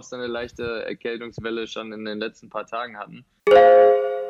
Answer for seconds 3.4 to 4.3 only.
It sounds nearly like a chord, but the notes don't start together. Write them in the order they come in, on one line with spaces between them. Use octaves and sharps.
G#4 C5 F5